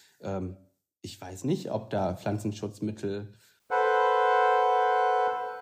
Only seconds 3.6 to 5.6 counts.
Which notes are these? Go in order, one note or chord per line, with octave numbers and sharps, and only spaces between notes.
A4 B4 C5 F#5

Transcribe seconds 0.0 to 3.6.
ähm, ich weiß nicht, ob da Pflanzenschutzmittel